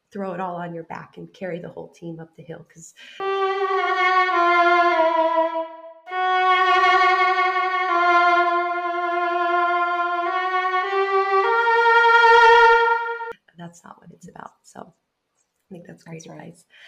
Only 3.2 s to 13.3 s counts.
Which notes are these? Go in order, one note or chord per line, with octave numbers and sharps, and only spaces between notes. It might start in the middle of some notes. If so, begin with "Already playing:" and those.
Already playing: G4
F#4
F4
E4
F#4
F4
F4
F#4
G4
A#4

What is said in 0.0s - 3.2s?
throw it all on your back and carry the whole team up the hill because